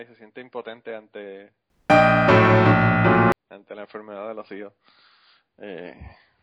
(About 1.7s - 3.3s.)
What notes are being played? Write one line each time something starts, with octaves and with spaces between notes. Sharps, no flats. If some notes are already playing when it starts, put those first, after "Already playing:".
A#1 D#5 G5
A2 F#3 A3
A#1
A#2 F#3 A3